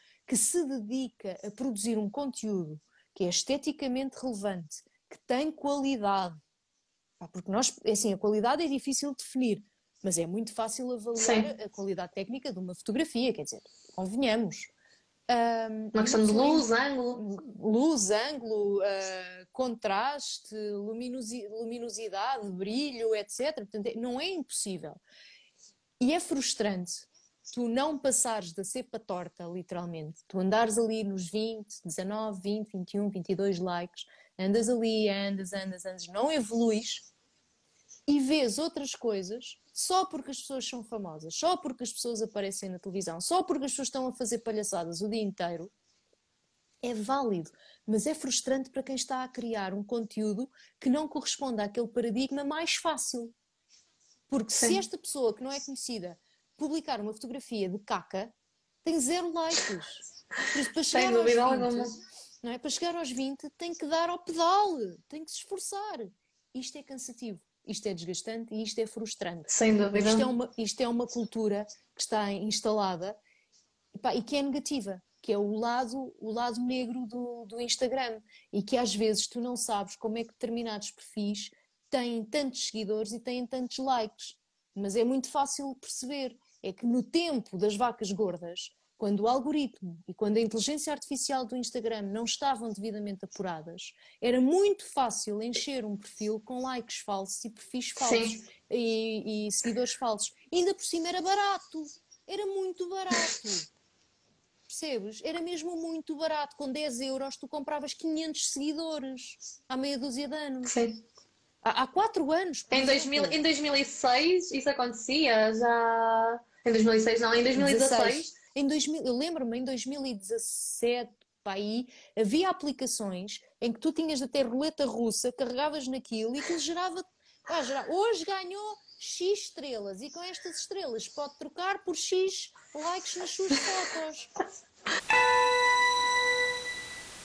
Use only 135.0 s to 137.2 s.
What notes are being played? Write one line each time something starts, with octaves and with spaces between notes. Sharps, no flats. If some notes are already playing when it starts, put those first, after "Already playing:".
B4 A5 B6